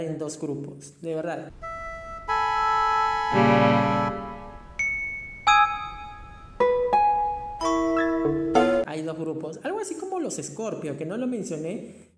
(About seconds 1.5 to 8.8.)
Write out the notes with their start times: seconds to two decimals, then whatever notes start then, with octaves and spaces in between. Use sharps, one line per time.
1.62 E5
2.28 A4 G#5 B5
3.32 A#2 C#3 G3
4.79 C#7
5.47 G#5 D#6 E6 G#6 D#7
6.60 B4
6.93 G#5
7.61 E4 A#4 E5 B5 C#6
7.97 E6 G#6 A6
8.25 D3
8.55 B3 F4 A4 C#5 F5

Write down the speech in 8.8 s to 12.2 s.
hay dos grupos. Algo así como los Escorpio, que no lo mencioné,